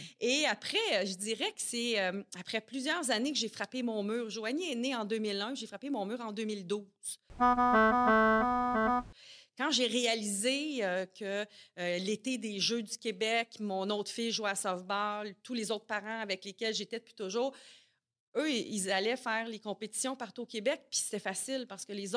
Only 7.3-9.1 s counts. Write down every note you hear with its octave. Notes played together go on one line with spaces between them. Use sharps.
B3
B3
A3
B3
A3
B3
A3
B3